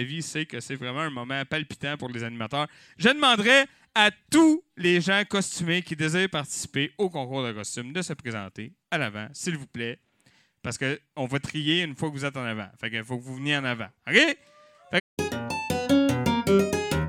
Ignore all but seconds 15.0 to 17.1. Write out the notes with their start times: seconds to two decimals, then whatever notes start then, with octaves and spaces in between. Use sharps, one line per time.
15.19 G#4
15.32 A#2
15.50 A5
15.70 B3
15.89 C#4
16.09 B2
16.26 A#3
16.47 G3
16.59 D#5
16.73 G#4
16.91 D#2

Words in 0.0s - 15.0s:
vie sait que c'est vraiment un moment palpitant pour les animateurs. Je demanderais, à tous les gens costumés qui désirent participer au concours de costumes de se présenter à l'avant, s'il vous plaît. Parce qu'on va trier une fois que vous êtes en avant. Fait qu'il faut que vous veniez en avant. OK? Fait